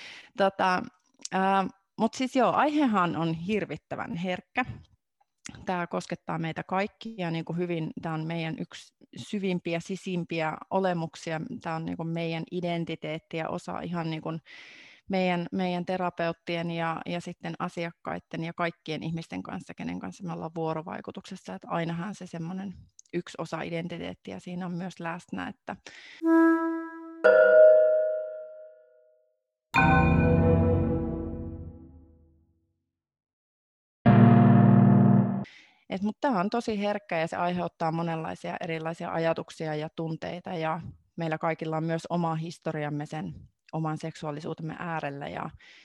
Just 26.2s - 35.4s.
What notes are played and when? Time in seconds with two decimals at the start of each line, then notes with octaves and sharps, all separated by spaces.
26.21 E4
27.24 B4 C5 D#5
29.74 F#1 D#2 E3 C4 A#5
34.06 A#2 C#3 G3 A#3